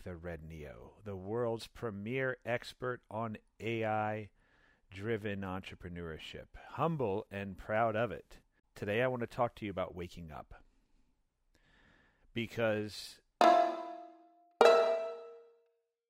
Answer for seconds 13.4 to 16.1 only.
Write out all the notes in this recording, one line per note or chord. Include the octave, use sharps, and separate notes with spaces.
E4 F4
A#4 E5